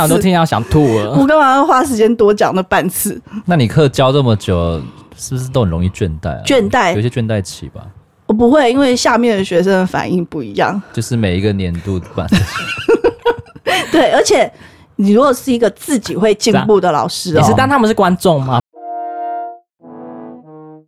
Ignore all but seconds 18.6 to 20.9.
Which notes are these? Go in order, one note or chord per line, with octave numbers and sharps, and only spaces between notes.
D#4 F4 A#4 F5
A2 D3 E3 B3
D#3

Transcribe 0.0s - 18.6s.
我都听到想吐了，我干嘛要花时间多讲那半次？那你课教这么久？是不是都很容易倦怠啊？倦怠，有些倦怠期吧。我不会，因为下面的学生的反应不一样。就是每一个年度班。对，而且你如果是一个自己会进步的老师，哦，你是当他们是观众吗？